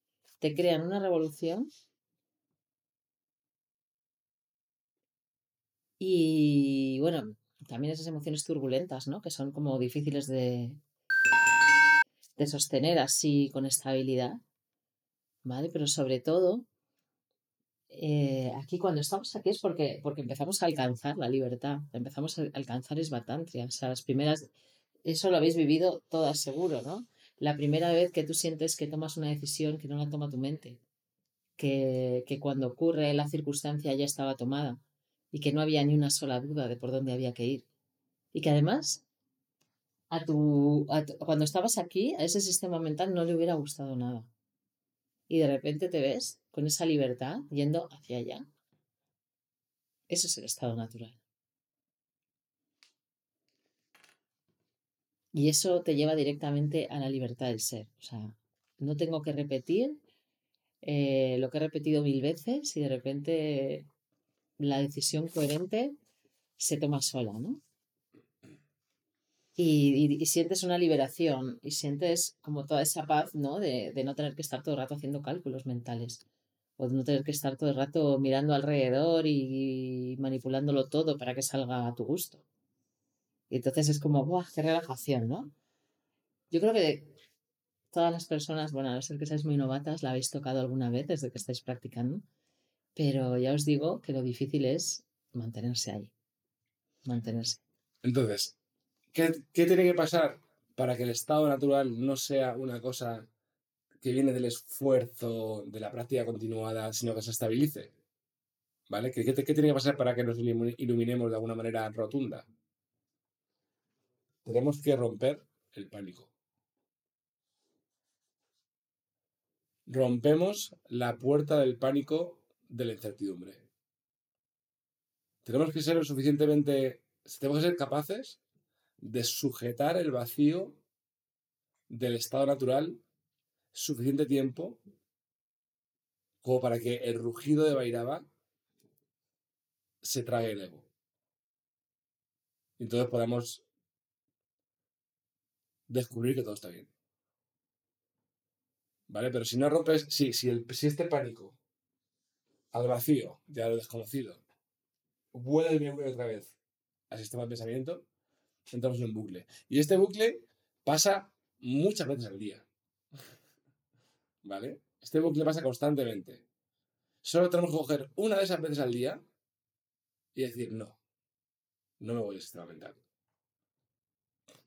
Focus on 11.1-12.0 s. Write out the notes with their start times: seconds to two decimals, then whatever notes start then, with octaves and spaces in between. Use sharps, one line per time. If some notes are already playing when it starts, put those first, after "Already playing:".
Already playing: G6
11.25 E7
11.32 A#5
11.47 E7
11.61 G6
11.68 C#7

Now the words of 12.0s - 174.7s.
de sostener así con estabilidad, ¿vale? Pero sobre todo, eh, aquí cuando estamos aquí es porque, porque empezamos a alcanzar la libertad, empezamos a alcanzar esbatantria. O sea, las primeras, eso lo habéis vivido todas seguro, ¿no? La primera vez que tú sientes que tomas una decisión que no la toma tu mente, que, que cuando ocurre la circunstancia ya estaba tomada y que no había ni una sola duda de por dónde había que ir. Y que además, a tu, cuando estabas aquí, a ese sistema mental no le hubiera gustado nada. Y de repente te ves con esa libertad yendo hacia allá. Eso es el estado natural. Y eso te lleva directamente a la libertad del ser. O sea, no tengo que repetir eh, lo que he repetido mil veces y de repente la decisión coherente se toma sola, ¿no? Y, y- sientes una liberación y sientes como toda esa paz, ¿no? De, de no tener que estar todo el rato haciendo cálculos mentales o de no tener que estar todo el rato mirando alrededor y, manipulándolo todo para que salga a tu gusto. Y entonces es como, ¡buah! ¡Qué relajación, ¿no? Yo creo que todas las personas, bueno, a no ser que seáis muy novatas, la habéis tocado alguna vez desde que estáis practicando, pero ya os digo que lo difícil es mantenerse ahí. Mantenerse. Entonces, ¿qué, qué tiene que pasar para que el estado natural no sea una cosa que viene del esfuerzo, de la práctica continuada, sino que se estabilice? ¿Vale? ¿Qué, qué, tiene que pasar para que nos ilumi- iluminemos de alguna manera rotunda? Tenemos que romper el pánico. Rompemos la puerta del pánico de la incertidumbre. Tenemos que ser lo suficientemente, tenemos que ser capaces de sujetar el vacío del estado natural suficiente tiempo como para que el rugido de Bairaba se trague el ego. Entonces podamos descubrir que todo está bien. ¿Vale? Pero si no rompes, si, si, el, si este pánico al vacío, ya lo desconocido, vuelve otra vez al sistema de pensamiento, entramos en un bucle. Y este bucle pasa muchas veces al día. ¿Vale? Este bucle pasa constantemente. Solo tenemos que coger una de esas veces al día y decir, no, no me voy al sistema mental.